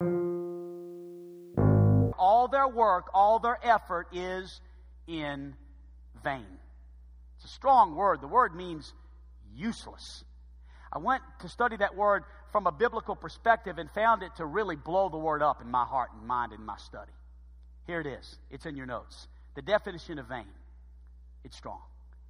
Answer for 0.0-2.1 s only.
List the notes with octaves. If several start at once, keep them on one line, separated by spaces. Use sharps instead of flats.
F3
G#1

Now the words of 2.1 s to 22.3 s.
all their work, all their effort is in vain. It's a strong word. The word means useless. I went to study that word from a biblical perspective and found it to really blow the word up in my heart and mind in my study. Here it is. It's in your notes. The definition of vain. It's strong.